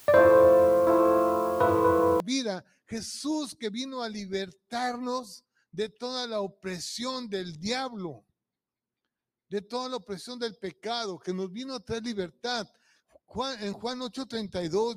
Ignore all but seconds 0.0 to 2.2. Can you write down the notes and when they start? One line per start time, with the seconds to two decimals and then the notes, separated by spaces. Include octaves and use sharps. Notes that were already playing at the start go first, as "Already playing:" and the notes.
0.08 D5
0.14 F3 A3 E4 C5
0.87 F3 A3 E4
1.60 F3 A3 E4 B4
1.84 B4